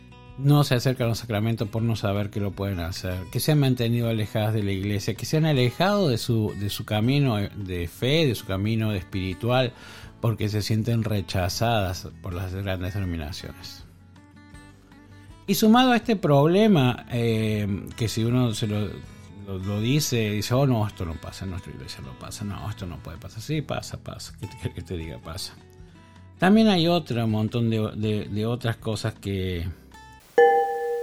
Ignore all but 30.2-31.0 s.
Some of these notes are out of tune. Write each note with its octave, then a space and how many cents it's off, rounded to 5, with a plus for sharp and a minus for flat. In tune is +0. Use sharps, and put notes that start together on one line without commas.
A#4 +35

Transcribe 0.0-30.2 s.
no se acercan a los sacramentos por no saber que lo pueden hacer, que se han mantenido alejadas de la iglesia, que se han alejado de su, de su camino de fe, de su camino espiritual, porque se sienten rechazadas por las grandes denominaciones. Y sumado a este problema, eh, que si uno se lo, lo, dice, dice, oh no, esto no pasa en nuestra iglesia, no pasa, no, esto no puede pasar, sí, pasa, pasa, que, que te diga, pasa. También hay otro montón de, otras cosas que,